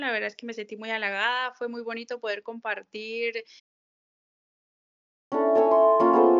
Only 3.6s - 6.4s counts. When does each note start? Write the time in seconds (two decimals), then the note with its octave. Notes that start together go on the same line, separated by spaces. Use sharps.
5.32 C#4 D4 E4 A4
5.55 A4 C#5 E5 G#5
5.71 C6
6.00 A#3 C#4 F4
6.13 B3 G#4 A4 C5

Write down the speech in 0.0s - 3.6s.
La verdad es que me sentí muy halagada. Fue muy bonito poder compartir